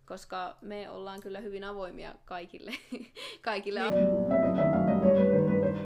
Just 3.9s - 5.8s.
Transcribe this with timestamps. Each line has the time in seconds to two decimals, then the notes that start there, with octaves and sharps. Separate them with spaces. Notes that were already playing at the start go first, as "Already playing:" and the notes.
Already playing: B1 D5
3.98 G3
4.12 A#2
4.28 C4 E5
4.42 F#1 D#5
4.57 D#3 E5
4.73 F#2 F5
4.88 G3 D#5
5.02 G2 C#5
5.17 G3 B4
5.28 B4
5.33 D#3 C5
5.47 G2 B4
5.63 C5